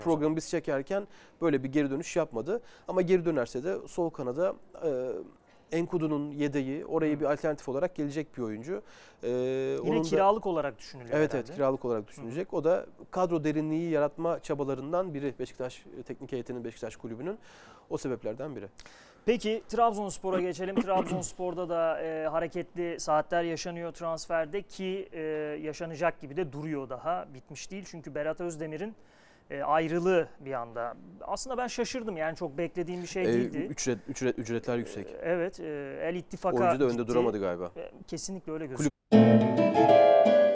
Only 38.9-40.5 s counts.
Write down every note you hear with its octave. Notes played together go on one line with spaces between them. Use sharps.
A#2 D3 A3 A#3 C4 D#4
B2
D#3 G3 E4
C#3 E4 A4 F5 G#5
G4 G#4 C5 D5 E5 F5
B3 D4 G4 B4 C#5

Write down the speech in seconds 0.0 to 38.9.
bu programı biz çekerken böyle bir geri dönüş yapmadı. Ama geri dönerse de sol kanada e, Enkudu'nun yedeği oraya Hmm. bir alternatif olarak gelecek bir oyuncu. Ee, Yine onun da- kiralık olarak düşünülüyor Evet herhalde. evet kiralık olarak düşünecek. O da kadro derinliği yaratma çabalarından biri Beşiktaş e, Teknik Heyeti'nin Beşiktaş Kulübü'nün o sebeplerden biri. Peki Trabzonspor'a geçelim. Trabzonspor'da da e, hareketli saatler yaşanıyor transferde ki e, yaşanacak gibi de duruyor daha. Bitmiş değil çünkü Berat Özdemir'in e, ayrılığı bir anda. Aslında ben şaşırdım yani çok beklediğim bir şey Ee, değildi. ücret, ücret, ücretler yüksek. E, Evet, e, El İttifak'a Oyuncu da önde gitti. duramadı galiba. E, Kesinlikle öyle gözüküyor.